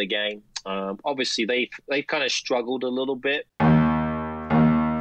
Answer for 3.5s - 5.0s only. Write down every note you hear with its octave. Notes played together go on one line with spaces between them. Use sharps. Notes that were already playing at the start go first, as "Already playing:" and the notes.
D#2
D#2